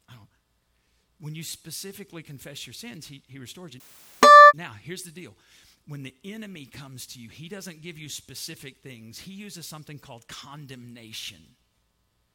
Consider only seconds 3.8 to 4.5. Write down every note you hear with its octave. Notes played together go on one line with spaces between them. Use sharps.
D5